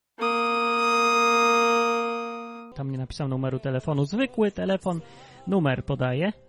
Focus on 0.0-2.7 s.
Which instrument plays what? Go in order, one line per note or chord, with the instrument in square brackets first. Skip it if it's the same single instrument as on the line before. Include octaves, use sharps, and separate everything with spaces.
[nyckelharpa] A#3 D#6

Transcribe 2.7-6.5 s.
tam nie napisał numeru telefonu, zwykły telefon, numer podaję